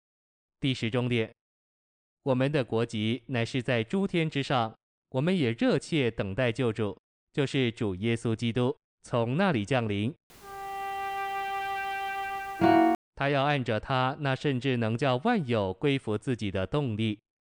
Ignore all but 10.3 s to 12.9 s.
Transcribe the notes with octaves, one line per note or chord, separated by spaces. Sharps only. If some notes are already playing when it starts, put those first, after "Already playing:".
G4
A#3 E4 F#4